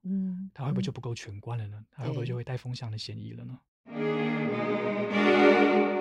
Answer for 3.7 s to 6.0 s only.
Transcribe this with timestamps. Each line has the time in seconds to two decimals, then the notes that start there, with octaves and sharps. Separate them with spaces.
3.89 D#3 A#3 D4 G#4
4.50 B2 G#3 D#4
5.11 G#3 D4 F#4 A#4 D5